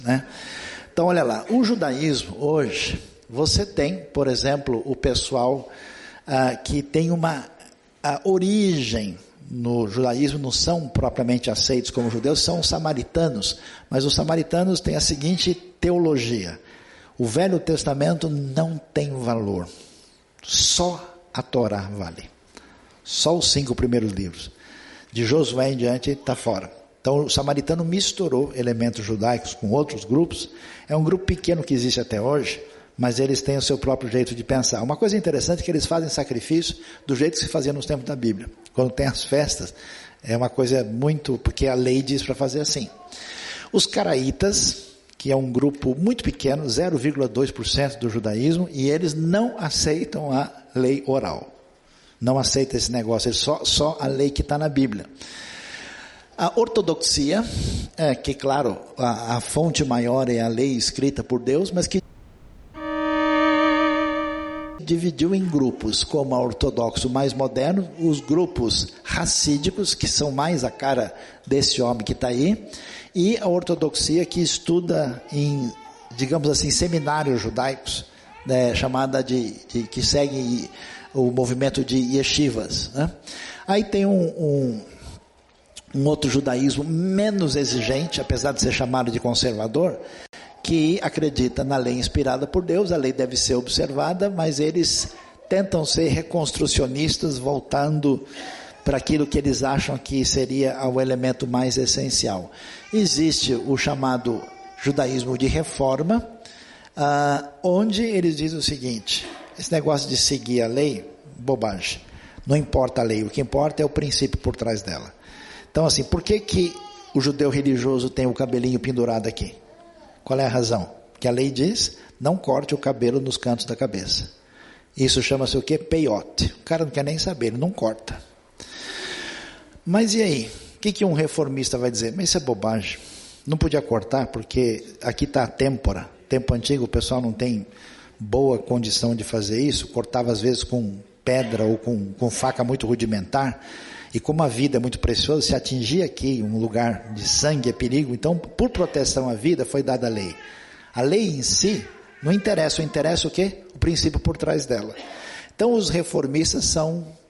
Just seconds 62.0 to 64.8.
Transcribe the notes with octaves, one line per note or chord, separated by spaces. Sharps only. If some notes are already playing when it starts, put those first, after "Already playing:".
D#4 D5